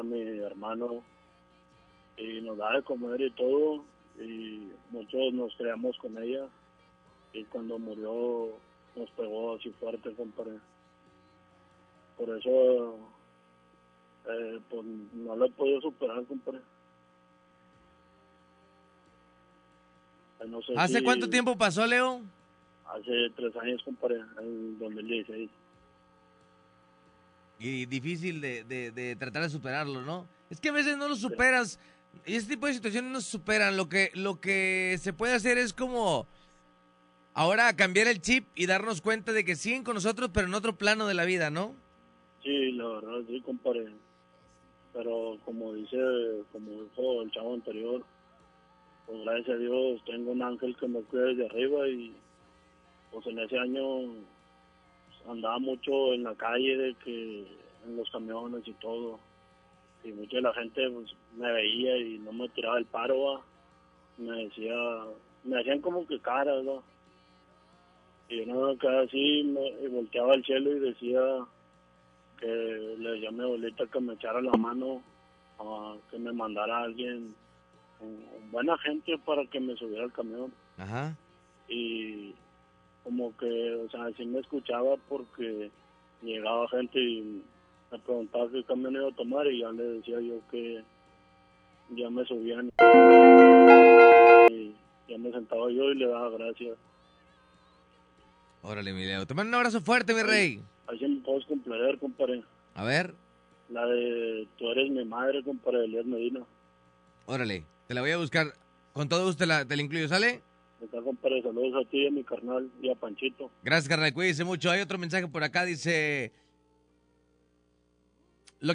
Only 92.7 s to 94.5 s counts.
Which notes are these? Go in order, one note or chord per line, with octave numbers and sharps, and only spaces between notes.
F4 A#4 F5
C4
F4 A#4 F5
C4
F4 A#4 F5
F4
A#4 F5 G#5
F4
A#4 F5 G#5
F4
A#4 F5 G#5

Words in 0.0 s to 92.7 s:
a mi hermano, y nos daba de comer y todo, y muchos nos creamos con ella, y cuando murió nos pegó así fuerte, compadre. Por eso, eh, pues no lo he podido superar, compadre. Eh, no sé ¿Hace si- cuánto tiempo pasó, Leo? Hace tres años, compadre, en 2016. y difícil de, de- de tratar de superarlo, ¿no? Es que a veces no lo superas y ese tipo de situaciones no se superan. Lo que, lo que se puede hacer es como ahora cambiar el chip y darnos cuenta de que siguen con nosotros, pero en otro plano de la vida, ¿no? Sí, la verdad, sí, compadre. Pero como dice, como dijo el chavo anterior, pues gracias a Dios tengo un ángel que me cuida desde arriba y pues en ese año andaba mucho en la calle de que en los camiones y todo. Y mucha de la gente pues, me veía y no me tiraba el paro, ¿va? me decía, me hacían como que caras, ¿va? Y yo no quedaba así, me volteaba al cielo y decía, que le decía a mi abuelita que me echara la mano, ah, que me mandara a alguien, un- buena gente para que me subiera al camión. Ajá. Y como que, o sea, sí me escuchaba porque llegaba gente y me preguntaba qué camión iba a tomar y ya le decía yo que ya me subían